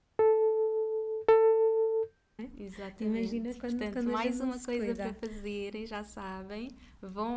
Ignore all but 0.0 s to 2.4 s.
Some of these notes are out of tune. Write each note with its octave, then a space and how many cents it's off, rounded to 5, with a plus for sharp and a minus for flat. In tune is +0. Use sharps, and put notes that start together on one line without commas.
A4 -5
A4 +20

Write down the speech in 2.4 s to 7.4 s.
é? exatamente. Imagina quando- Portanto, quando mais uma coisa para fazerem, já sabem. Vão